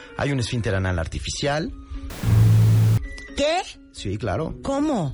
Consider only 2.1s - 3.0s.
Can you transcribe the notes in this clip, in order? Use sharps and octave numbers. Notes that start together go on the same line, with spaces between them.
A1 F2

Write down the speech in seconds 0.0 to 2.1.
Hay un esfínter anal artificial.